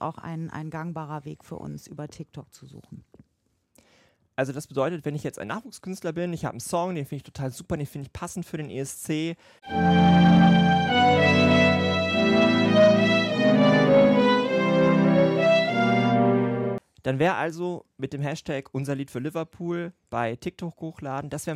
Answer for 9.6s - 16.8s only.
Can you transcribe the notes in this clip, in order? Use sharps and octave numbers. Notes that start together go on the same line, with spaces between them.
F2 D3 F3 A3 G5
F#2 D3 F#3 B3 F#5
E5
E5
E5
A2 E3 G3 B3
D#5
E5
C3 D#3 G#3 B3 D#5
D5
C#5
B4
C3 E3 G3 C5
C#5
E5
B2 G3 A#3 F5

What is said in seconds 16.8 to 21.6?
dann wäre also mit dem Hashtag unser Lied für Liverpool bei TikTok hochladen, das wäre